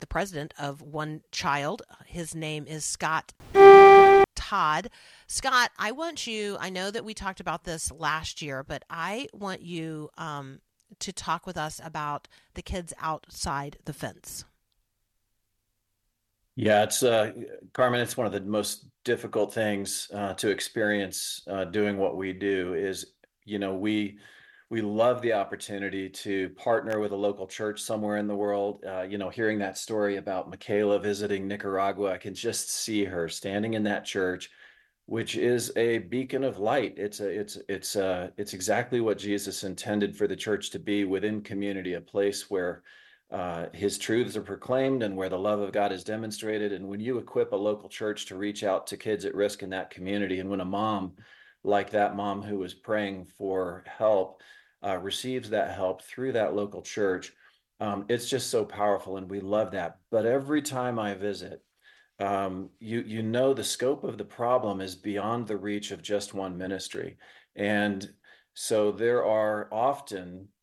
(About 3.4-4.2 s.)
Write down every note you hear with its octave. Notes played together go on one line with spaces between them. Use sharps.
G4